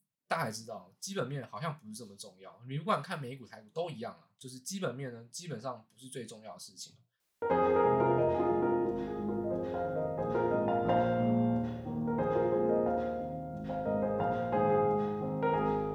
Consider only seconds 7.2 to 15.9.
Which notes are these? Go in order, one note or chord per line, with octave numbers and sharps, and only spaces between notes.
A#4
F2 G#4 C5
G#4
A#4
C3 G#3 C4 G#4
F4 A#4
F1 A#4 D#5
G#4
F4 A#4
F2 F3 G#3
F4 A#4
G#1 F4
G#4
G#2 G#3
F4 A#4
D#5
F2 G#4 C5
C5 F5
D#3 C4
A#4 D#5
A#1 G#4 C5
F4 A#4
G#2 F3 C4 A#4 D#5
F5
A#1 C5 F5
A#2 G#3
D#2
D#3 A#3
A#4
A#1 G#4 C5
F4 A#4
A#2 G#3 C4 G#4 C5
A#4 D#5
D#2 C5 F5
D#3 C4
G#1
C5 F5
G#2 G#3 C4 A#4 D#5
G#4 C5
A#1 C5 F5
G#2 D#3 G#4 C5
G#4
G#2
D#3 C4
A#4
G#1 G#4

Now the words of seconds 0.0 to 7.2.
大家也知道，基本面好像不是这么重要。你不管看美股、台股都一样啊，就是基本面呢，基本上不是最重要的事情，